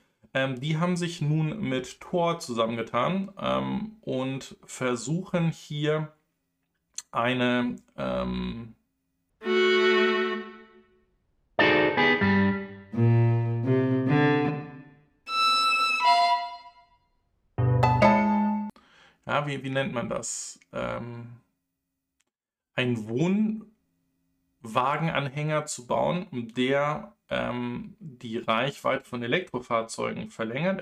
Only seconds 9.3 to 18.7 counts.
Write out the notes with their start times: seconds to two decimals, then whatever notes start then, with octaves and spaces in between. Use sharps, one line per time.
9.45 A3 F#4
11.59 D#4 F#4 G#4 A4 C5 D5
11.97 B3 G4 G#4
12.21 G2 G3
12.94 A#2
13.64 C3
14.08 D3
15.30 E6
16.03 F5 B5
17.58 D2 G2 B2
17.83 B3 A5
18.02 G#3 E4 C#5 D#5 A5 C#7